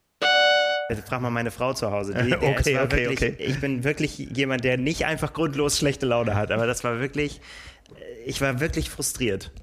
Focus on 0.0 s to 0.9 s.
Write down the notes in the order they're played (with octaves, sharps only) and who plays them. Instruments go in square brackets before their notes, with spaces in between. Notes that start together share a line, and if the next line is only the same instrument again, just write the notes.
[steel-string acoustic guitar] D5 [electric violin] F#5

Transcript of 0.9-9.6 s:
ja, frag mal meine Frau zu Hause. Die, okay, okay, wirklich, okay. Ich bin wirklich jemand, der nicht einfach grundlos schlechte Laune hat, aber das war wirklich, ich war wirklich frustriert.